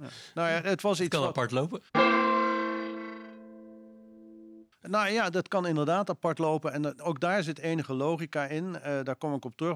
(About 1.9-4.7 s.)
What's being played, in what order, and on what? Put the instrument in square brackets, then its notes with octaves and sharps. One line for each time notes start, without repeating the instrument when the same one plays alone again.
[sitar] A3 E4 C5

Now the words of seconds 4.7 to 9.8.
Nou ja, dat kan inderdaad apart lopen. En ook daar zit enige logica in. Uh, daar kom ik op terug.